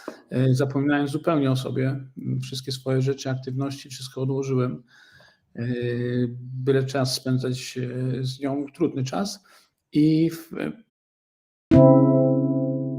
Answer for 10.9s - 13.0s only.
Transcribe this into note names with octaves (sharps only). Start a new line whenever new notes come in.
C#3 C4 E4